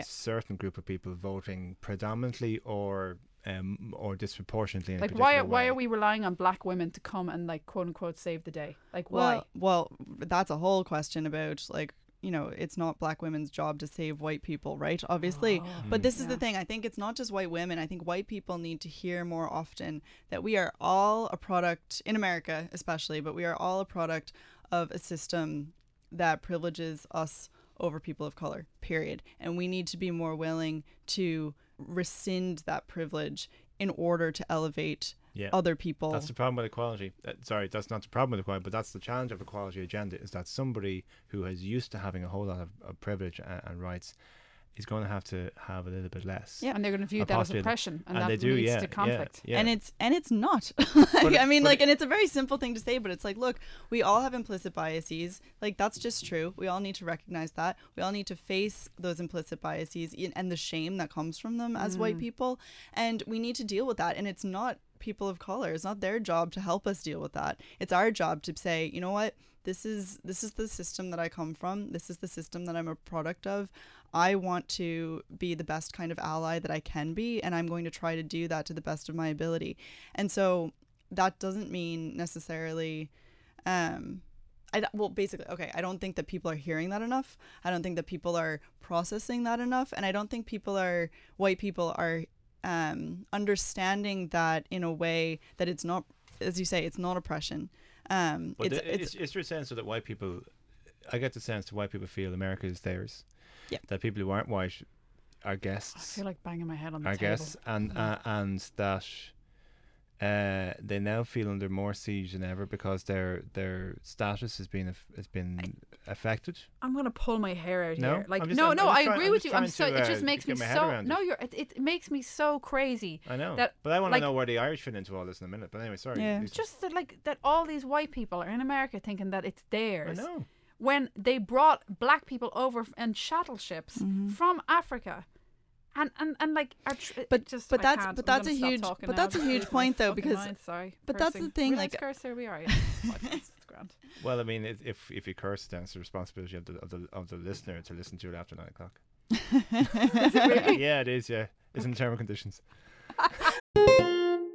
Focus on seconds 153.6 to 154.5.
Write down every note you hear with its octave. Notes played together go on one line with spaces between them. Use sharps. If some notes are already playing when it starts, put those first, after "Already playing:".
G#4
C5
F4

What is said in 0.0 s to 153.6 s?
a certain group of people voting predominantly or um, or disproportionately. In a Like why particular why are we relying on black women to come and like quote unquote save the day? Like why? well, well, that's a whole question about like you know, it's not black women's job to save white people, right? Obviously. Oh, But this is the thing. I think it's not just white women. I think white people need to hear more often that we are all a product, in America especially, but we are all a product of a system that privileges us over people of color, period. And we need to be more willing to rescind that privilege in order to elevate Yeah. other people. That's the problem with equality. Uh, sorry, that's not the problem with equality, but that's the challenge of equality agenda is that somebody who is used to having a whole lot of, of privilege and, and rights is going to have to have a little bit less. Yeah. and they're going to view that as oppression, and, and that they do, leads yeah, to conflict. yeah. and it's and it's not But it- i mean like it- and it's a very simple thing to say but it's like look we all have implicit biases like that's just true we all need to recognize that we all need to face those implicit biases in- and the shame that comes from them as white people and we need to deal with that and it's not people of color. It's not their job to help us deal with that. It's our job to say you know what? This is this is the system that i come from. This is the system that i'm a product of. I want to be the best kind of ally that i can be and i'm going to try to do that to the best of my ability. And so that doesn't mean necessarily um I, well basically okay i don't think that people are hearing that enough. I don't think that people are processing that enough. And i don't think people are white people are um understanding that in a way that it's not as you say it's not oppression um But it's, the- it's it's, it's your sense that white people, I get the sense that white people feel America is theirs. Yeah. That people who aren't white are guests. I feel like banging my head on the are table. guests, and uh, and that uh, they now feel under more siege than ever because their their status has been has been affected. I'm gonna pull my hair out No? here. Like just- no, I'm- no, I'm just I trying- agree I'm with you. I'm so. to, it uh, just makes me so. No, you're. It, it makes me so crazy. I know, That, but I want to like- know where the Irish fit into all this in a minute. But anyway, sorry. Yeah. these- Just that, like that, all these white people are in America thinking that it's theirs. I theirs. know. When they brought black people over f- in chattel ships Mm-hmm. from Africa, and and and like, are tr- But- just, but I that's- can't. but I'm that's a huge- but now. that's a huge point, though, because- mind. sorry, but that's the thing, We like- let's curse here we are. Yeah, it's grand. Well, I mean, if if you curse, then it's the responsibility of the of the of the listener to listen to it after nine o'clock. yeah, it is. Yeah, it's in the term and conditions.